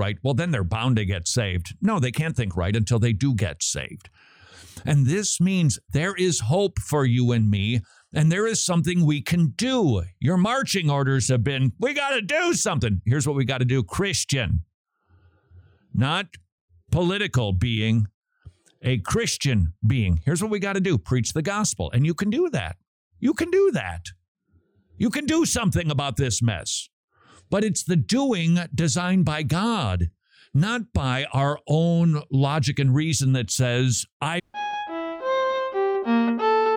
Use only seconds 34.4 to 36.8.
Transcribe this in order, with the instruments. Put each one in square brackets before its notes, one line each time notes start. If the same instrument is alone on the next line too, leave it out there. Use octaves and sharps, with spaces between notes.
[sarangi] G#5
E4
C5
G4
A#3
A4